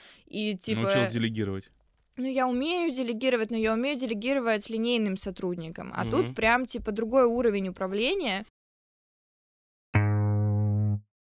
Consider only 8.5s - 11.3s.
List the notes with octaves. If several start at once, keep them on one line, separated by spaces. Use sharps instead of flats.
G#2